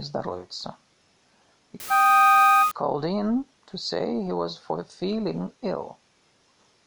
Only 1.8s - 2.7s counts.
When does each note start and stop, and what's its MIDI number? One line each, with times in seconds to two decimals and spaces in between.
1.90 2.62 79
1.90 2.68 87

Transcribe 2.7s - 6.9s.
called in to say he was feeling ill.